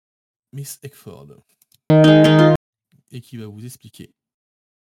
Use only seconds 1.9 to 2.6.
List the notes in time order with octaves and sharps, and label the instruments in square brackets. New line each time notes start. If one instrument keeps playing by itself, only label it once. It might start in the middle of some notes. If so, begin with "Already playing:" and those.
Already playing: [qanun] D#3
G#3 D#4
D#3 D#4
F4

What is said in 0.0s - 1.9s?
Miss Eckford.